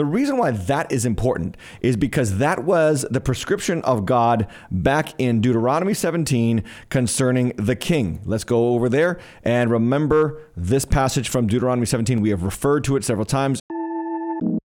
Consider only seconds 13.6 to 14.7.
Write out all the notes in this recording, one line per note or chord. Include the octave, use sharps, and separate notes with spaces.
E4 A5
F3 G#3 A3 B3 D#4